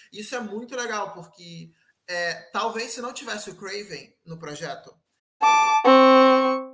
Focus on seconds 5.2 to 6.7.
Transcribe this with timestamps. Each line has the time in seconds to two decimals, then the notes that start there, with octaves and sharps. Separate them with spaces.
5.42 A5 D6
5.85 C4 C#6